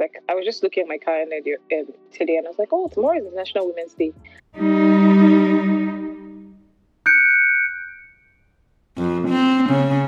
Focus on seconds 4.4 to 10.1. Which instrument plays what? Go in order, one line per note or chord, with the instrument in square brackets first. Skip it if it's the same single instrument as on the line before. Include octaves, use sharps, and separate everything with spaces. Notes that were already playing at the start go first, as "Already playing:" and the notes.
[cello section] G3 D#4
[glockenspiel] F#6 G6 C#7 D7
[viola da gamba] F2
C4
C#3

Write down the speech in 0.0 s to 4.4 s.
Like I was just looking at my calendar um, today, and I was like, "Oh, tomorrow is International Women's Day,"